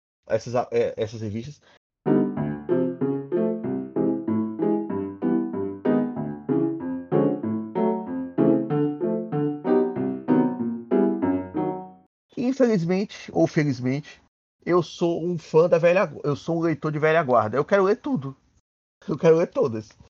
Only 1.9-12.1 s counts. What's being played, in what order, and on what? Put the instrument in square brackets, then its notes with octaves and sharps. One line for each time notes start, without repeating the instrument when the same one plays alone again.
[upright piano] D3 G3 B3 D#4
D2
C3 F3
C#3
F3 A3
C2
C3 E3 G#3
A2
E3 G#3
G2
E3 G3 B3
G2
D#3 G#3 B3 D#4
D2
C#3 E3
F2
D3 F3 G#3 C#4
A2
F#3 A3
F2
C#3 E3 A3 C4
D3
F3 A3
D3
F#3 B3 D#4 G4
C2
C3 D#3 F#3 B3
A#2
G3 B3 E4 G#4
F#2
D#3 F#3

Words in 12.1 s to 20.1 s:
Infelizmente, ou felizmente, eu sou um fã da velha. Eu sou um leitor de velha guarda. Eu quero ler tudo. Eu quero ler todas.